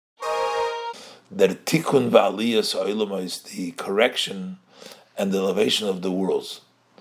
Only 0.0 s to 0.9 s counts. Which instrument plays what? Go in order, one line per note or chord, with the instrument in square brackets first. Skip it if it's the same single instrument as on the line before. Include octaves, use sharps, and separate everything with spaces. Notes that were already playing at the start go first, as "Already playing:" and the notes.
[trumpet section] G#4 G#5 C#6 [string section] A#4 [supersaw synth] C5 D#5 D#6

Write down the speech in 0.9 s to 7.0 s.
that tikkun va'aliyas ha'ilama is the correction and the elevation of the worlds.